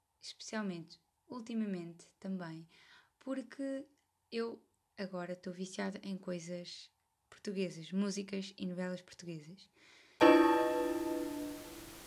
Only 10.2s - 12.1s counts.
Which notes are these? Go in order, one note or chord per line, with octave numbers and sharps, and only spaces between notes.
D4 E4 F4 B4 D#5 A5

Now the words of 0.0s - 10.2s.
especialmente ultimamente também, porque eu agora estou viciada em coisas portuguesas, músicas e novelas portuguesas.